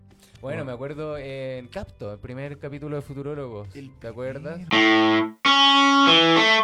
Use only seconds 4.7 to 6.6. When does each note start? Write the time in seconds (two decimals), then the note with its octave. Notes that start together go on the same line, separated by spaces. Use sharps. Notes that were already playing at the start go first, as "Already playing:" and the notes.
4.73 A2
5.46 C#4
6.07 E3
6.36 A3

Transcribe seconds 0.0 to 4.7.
Bueno, No. me acuerdo en Capto, el primer capítulo de Futurólogos, ¿te acuerdas?